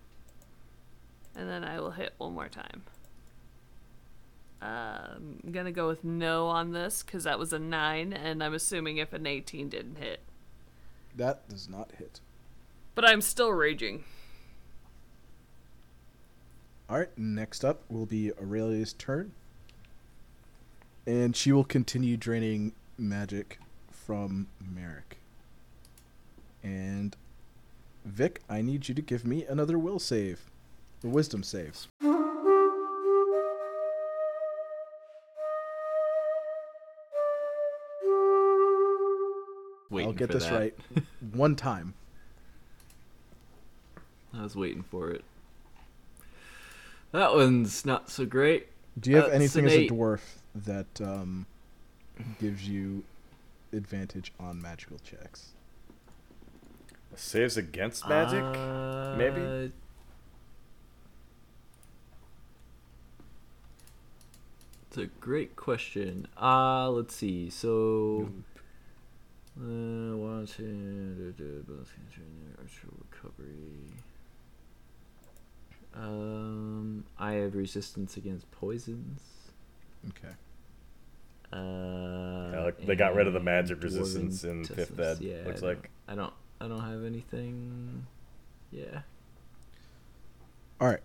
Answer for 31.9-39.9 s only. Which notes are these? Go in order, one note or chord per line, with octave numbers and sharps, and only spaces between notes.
D4
F4
D#4
G4
G4
D#5
D#5
D#5
D5
G4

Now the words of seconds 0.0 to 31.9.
And then I will hit one more time. Um, I'm gonna go with no on this because that was a 9, and I'm assuming if an 18 didn't hit. That does not hit. But I'm still raging. All right, next up will be Aurelia's turn. And she will continue draining magic from Merrick. And Vic, I need you to give me another will save. The wisdom save.